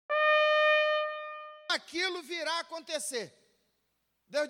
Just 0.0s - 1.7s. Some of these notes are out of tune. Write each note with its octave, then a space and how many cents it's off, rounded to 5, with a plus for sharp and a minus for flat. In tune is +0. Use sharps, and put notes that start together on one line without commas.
D#5 -40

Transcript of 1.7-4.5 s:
aquilo virá a acontecer. Deus